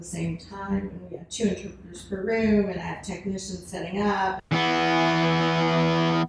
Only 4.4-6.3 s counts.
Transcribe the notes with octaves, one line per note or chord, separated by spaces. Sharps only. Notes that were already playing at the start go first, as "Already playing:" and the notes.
E3 B3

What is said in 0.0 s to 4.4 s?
same time, and we had two interpreters per room, and I had technicians setting up.